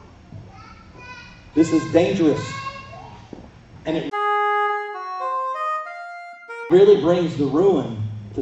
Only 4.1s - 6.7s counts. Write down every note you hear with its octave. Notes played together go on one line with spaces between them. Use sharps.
G#4
G#4
F#4
C5
D#5
F5
A#4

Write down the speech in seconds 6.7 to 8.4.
really brings the ruin to